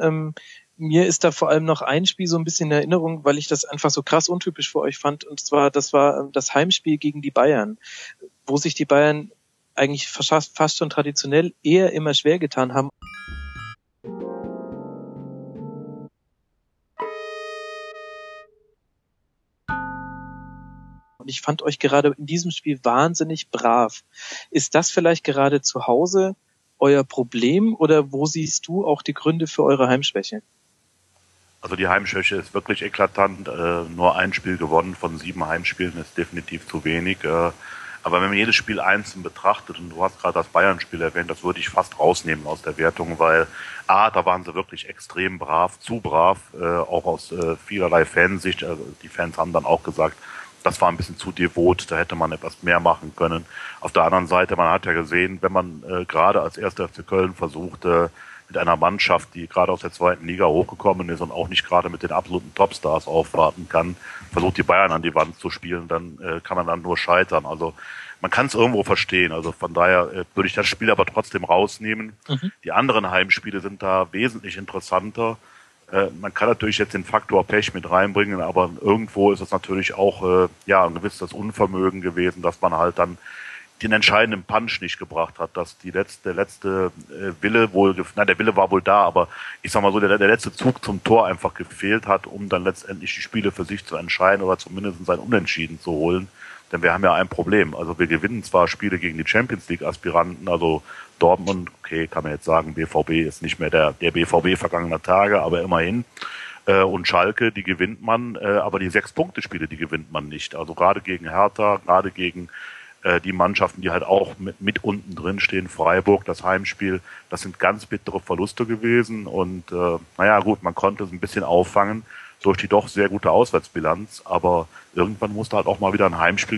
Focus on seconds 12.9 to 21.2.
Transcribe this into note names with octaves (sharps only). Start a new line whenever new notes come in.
G3 D#6 D7
F6 G#6
C#2 G3
A2 D#6 E6 G#6
F#3 G#3 A#3 G4 G#4 A#4
C#4 F4 G4 G#4 A#4 C5
F#3 A3 B3 C4 E4 G#4
C#3 G#3 B3 D4 A4
C#3 F#3 C4
D3 G#3 A#3 A4
G#4 A4 D#5 B5
D#5
F#1 C3 C4 A5 D#6 F#6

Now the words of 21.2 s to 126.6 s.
Und ich fand euch gerade in diesem Spiel wahnsinnig brav. Ist das vielleicht gerade zu Hause euer Problem oder wo siehst du auch die Gründe für eure Heimschwäche? Also die Heimschwäche ist wirklich eklatant. Äh, nur ein Spiel gewonnen von sieben Heimspielen ist definitiv zu wenig. Äh, aber wenn man jedes Spiel einzeln betrachtet, und du hast gerade das Bayern-Spiel erwähnt, das würde ich fast rausnehmen aus der Wertung, weil A, da waren sie wirklich extrem brav, zu brav, äh, auch aus äh, vielerlei Fansicht. Also die Fans haben dann auch gesagt, das war ein bisschen zu devot, da hätte man etwas mehr machen können. Auf der anderen Seite, man hat ja gesehen, wenn man äh, gerade als erster FC Köln versuchte, mit einer Mannschaft, die gerade aus der zweiten Liga hochgekommen ist und auch nicht gerade mit den absoluten Topstars aufwarten kann, versucht die Bayern an die Wand zu spielen, dann äh, kann man dann nur scheitern. Also man kann es irgendwo verstehen. Also von daher äh, würde ich das Spiel aber trotzdem rausnehmen. Mhm. Die anderen Heimspiele sind da wesentlich interessanter. Äh, man kann natürlich jetzt den Faktor Pech mit reinbringen, aber irgendwo ist es natürlich auch äh, ja ein gewisses Unvermögen gewesen, dass man halt dann den entscheidenden Punch nicht gebracht hat, dass die letzte letzte äh, Wille wohl, nein, der Wille war wohl da, aber ich sag mal so, der, der letzte Zug zum Tor einfach gefehlt hat, um dann letztendlich die Spiele für sich zu entscheiden oder zumindest sein Unentschieden zu holen. Denn wir haben ja ein Problem. Also wir gewinnen zwar Spiele gegen die Champions League Aspiranten, also Dortmund, okay, kann man jetzt sagen, BVB ist nicht mehr der, der BVB vergangener Tage, aber immerhin. Äh, und Schalke, die gewinnt man, äh, aber die Sechs-Punkte-Spiele, die gewinnt man nicht. Also gerade gegen Hertha, gerade gegen äh, die Mannschaften, die halt auch mit, mit unten drin stehen, Freiburg, das Heimspiel, das sind ganz bittere Verluste gewesen. Und äh, naja gut, man konnte es ein bisschen auffangen durch die doch sehr gute Auswärtsbilanz, aber irgendwann musste halt auch mal wieder ein Heimspiel